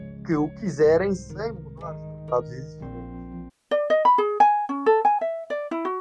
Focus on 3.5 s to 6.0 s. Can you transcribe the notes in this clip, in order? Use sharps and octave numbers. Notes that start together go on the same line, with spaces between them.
D5
D#5
B5
G#4
G#5
C#4
A4
G#5
E5
D5
E4
F#4